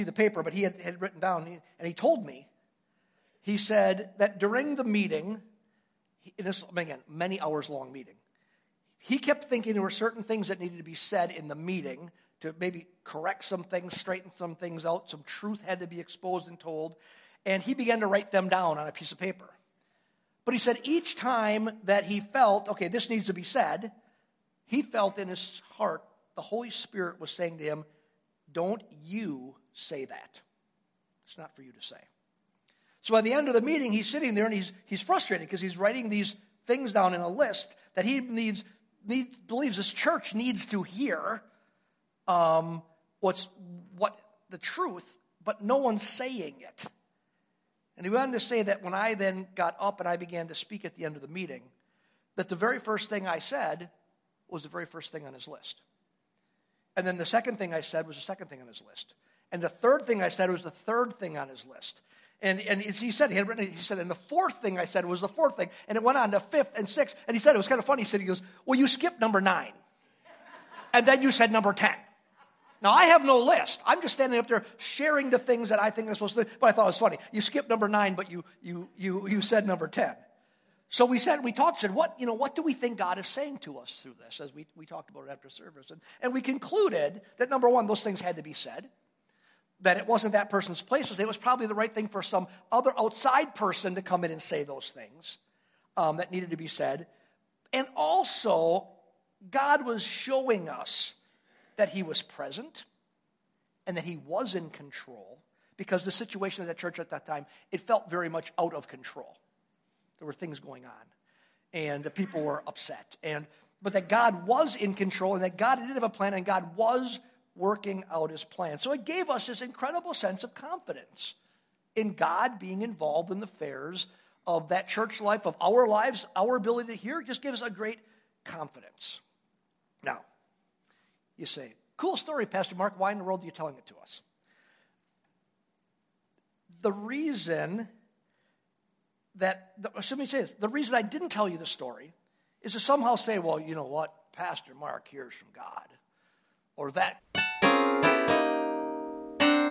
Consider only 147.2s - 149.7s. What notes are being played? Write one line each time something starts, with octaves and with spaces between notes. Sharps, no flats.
F#5 A5
C4 C#4 F4 G#4 A#4
B3 E4 G4 A4 G5
A#3 D#4
C4 D4 C5 F#5 A#5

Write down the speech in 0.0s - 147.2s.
the paper, but he had, had written down, and he told me, he said that during the meeting, in this, again, many hours long meeting, he kept thinking there were certain things that needed to be said in the meeting to maybe correct some things, straighten some things out. Some truth had to be exposed and told. And he began to write them down on a piece of paper. But he said each time that he felt, okay, this needs to be said, he felt in his heart the Holy Spirit was saying to him, Don't you say that. It's not for you to say. So by the end of the meeting, he's sitting there and he's, he's frustrated because he's writing these things down in a list that he needs, need, believes this church needs to hear um, what's what the truth, but no one's saying it. And he went on to say that when I then got up and I began to speak at the end of the meeting, that the very first thing I said was the very first thing on his list. And then the second thing I said was the second thing on his list. And the third thing I said was the third thing on his list. And, and he said, he had written, he said, and the fourth thing I said was the fourth thing. And it went on to fifth and sixth. And he said, it was kind of funny. He said, he goes, well, you skipped number nine. And then you said number 10. Now, I have no list. I'm just standing up there sharing the things that I think I'm supposed to, but I thought it was funny. You skipped number nine, but you, you, you, you said number 10. So we said, we talked, said, what, you know, what do we think God is saying to us through this as we, we talked about it after service? And, and we concluded that number one, those things had to be said. That it wasn't that person's place. It was probably the right thing for some other outside person to come in and say those things um, that needed to be said. And also, God was showing us that he was present and that he was in control because the situation of that church at that time, it felt very much out of control. There were things going on and the people were upset. And, but that God was in control and that God did have a plan and God was working out his plan. So it gave us this incredible sense of confidence in God being involved in the affairs of that church life, of our lives, our ability to hear, just gives us a great confidence. Now, you say, cool story, Pastor Mark. Why in the world are you telling it to us? The reason that, let me say this, the reason I didn't tell you the story is to somehow say, well, you know what? Pastor Mark hears from God, or that